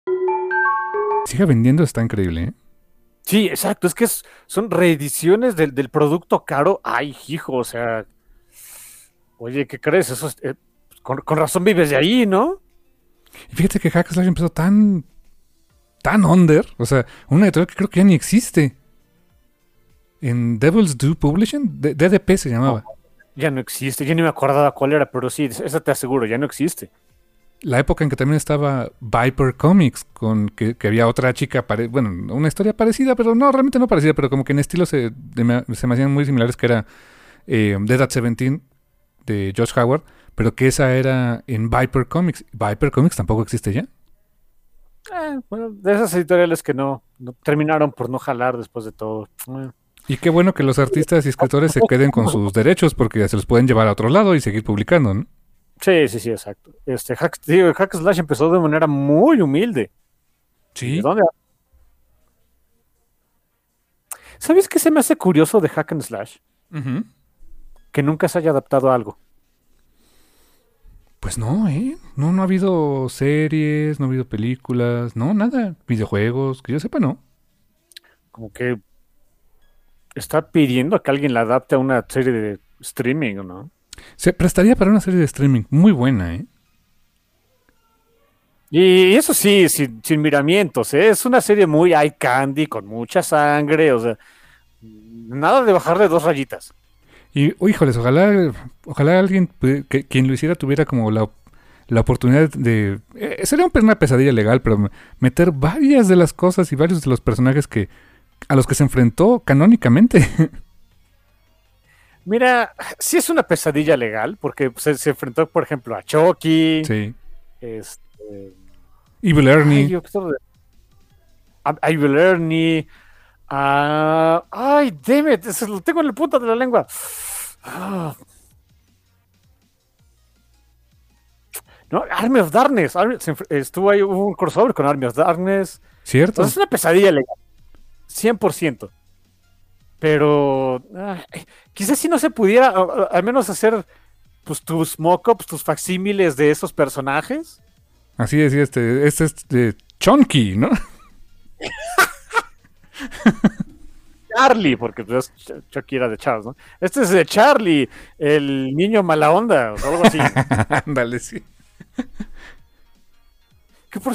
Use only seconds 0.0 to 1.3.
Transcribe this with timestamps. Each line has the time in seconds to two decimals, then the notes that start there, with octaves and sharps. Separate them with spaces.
0.07 F#4
0.28 A5
0.51 G6
0.65 C#6
0.94 G#4
1.11 A5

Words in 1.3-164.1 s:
siga vendiendo está increíble. ¿eh? Sí, exacto. Es que es- son reediciones del, del producto caro. Ay, hijo, o sea. Oye, ¿qué crees? Eso es, eh, con, con razón vives de ahí, ¿no? Y fíjate que Hack Slash empezó tan. tan under. O sea, una editorial que creo que ya ni existe. En Devil's Due Publishing, D- DDP se llamaba. Ya no existe. Yo ni me acordaba cuál era, pero sí, esa te aseguro, ya no existe. La época en que también estaba Viper Comics, con que, que había otra chica, pare- bueno, una historia parecida, pero no, realmente no parecida, pero como que en estilo se, de se me hacían muy similares, que era eh, Dead at 17 de Josh Howard, pero que esa era en Viper Comics. Viper Comics tampoco existe ya. Eh, bueno, de esas editoriales que no, no- terminaron por no jalar después de todo. Eh, Y qué bueno que los artistas y escritores se queden con sus derechos porque se los pueden llevar a otro lado y seguir publicando, ¿no? Sí, sí, sí, exacto. Este Hack, digo, Hack Slash empezó de manera muy humilde. ¿De dónde? ¿Sabes qué se me hace curioso de Hack and Slash? Que nunca se haya adaptado a algo. Pues no, ¿eh? No, no ha habido series, no ha habido películas, no, nada. Videojuegos, que yo sepa, no. Como que está pidiendo a que alguien la adapte a una serie de streaming, ¿no? Se prestaría para una serie de streaming muy buena, ¿eh? Y eso sí, sin, sin miramientos, ¿eh? Es una serie muy eye candy, con mucha sangre, o sea, nada de bajarle dos rayitas. Y, oh, híjoles, ojalá, ojalá alguien, que, quien lo hiciera tuviera como la, la oportunidad de... eh, sería un- una pesadilla legal, pero me- meter varias de las cosas y varios de los personajes que a los que se enfrentó canónicamente. Mira, sí es una pesadilla legal, porque se, se enfrentó, por ejemplo, a Chucky, sí. este, Evil ay, Ernie. yo qué sé, a, a Evil Ernie, a- ay, damn it, ese lo tengo en la punta de la lengua. Ah. No, Army of Darkness, Army- estuvo ahí, hubo un crossover con Army of Darkness. ¿Cierto? Entonces es una pesadilla legal. 100%. Pero ah, quizás si no se pudiera al menos hacer pues, tus mock-ups, tus facsímiles de esos personajes. Así decía este, este es de Chunky, ¿no? Charlie, porque pues, Ch- Chucky era de Charles, ¿no? Este es de Charlie, el niño mala onda, o algo así. Ándale, sí. que por